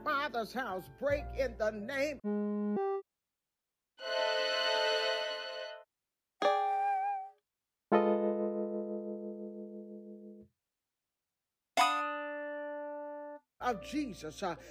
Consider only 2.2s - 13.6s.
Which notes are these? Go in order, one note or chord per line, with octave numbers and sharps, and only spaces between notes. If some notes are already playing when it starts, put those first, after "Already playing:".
G#3
G4
A4 C5 D#5 E5 F#6
G#4 D5 G5
G#3 F4 A4 B4 D#5
D4 F5 F#5 B5 D#6